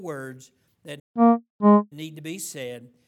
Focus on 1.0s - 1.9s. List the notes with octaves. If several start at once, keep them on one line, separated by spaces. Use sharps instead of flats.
A#3
G#3